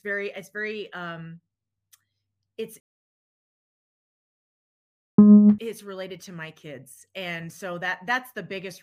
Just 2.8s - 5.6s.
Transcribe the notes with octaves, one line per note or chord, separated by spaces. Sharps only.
G#3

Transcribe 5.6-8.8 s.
it's related to my kids. And so that that's the biggest